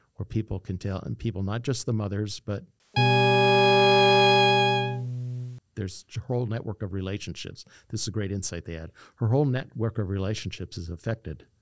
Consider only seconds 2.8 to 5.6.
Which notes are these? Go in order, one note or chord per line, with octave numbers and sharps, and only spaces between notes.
B2 G3 G#5